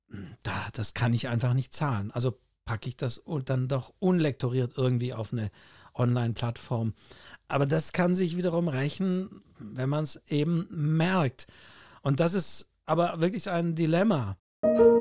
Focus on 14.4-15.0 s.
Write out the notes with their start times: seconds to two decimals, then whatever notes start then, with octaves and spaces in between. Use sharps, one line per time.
14.63 A#3 D#5
14.79 A#4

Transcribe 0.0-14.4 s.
da, das kann ich einfach nicht zahlen. Also packe ich das und dann doch unlektoriert irgendwie auf eine Online-Plattform. Aber das kann sich wiederum rächen, wenn man es eben merkt. Und das ist aber wirklich ein Dilemma.